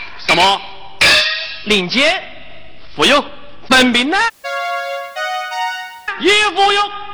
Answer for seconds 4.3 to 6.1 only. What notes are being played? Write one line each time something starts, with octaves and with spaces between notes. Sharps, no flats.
C#5 F5
D#5 F#5
F#5 A#5